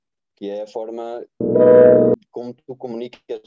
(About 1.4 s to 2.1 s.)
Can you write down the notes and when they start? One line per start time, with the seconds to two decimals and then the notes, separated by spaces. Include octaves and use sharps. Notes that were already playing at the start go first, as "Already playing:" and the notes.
Already playing: B1 A#2 G#3
1.54 B4 D#5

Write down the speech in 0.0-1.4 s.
que é a forma